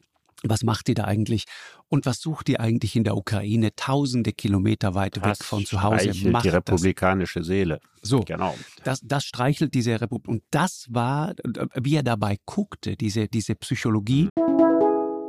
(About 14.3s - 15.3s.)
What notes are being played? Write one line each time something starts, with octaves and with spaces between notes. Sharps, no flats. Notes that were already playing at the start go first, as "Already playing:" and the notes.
E4
C#4
E4
B4
G#4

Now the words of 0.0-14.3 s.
Was macht ihr da eigentlich? Und was sucht ihr eigentlich in der Ukraine, tausende Kilometer weit das weg von zu Hause? Macht die republikanische das. Seele. So, genau. Das, das streichelt diese Republik. Und das war, wie er dabei guckte, diese, diese Psychologie mhm.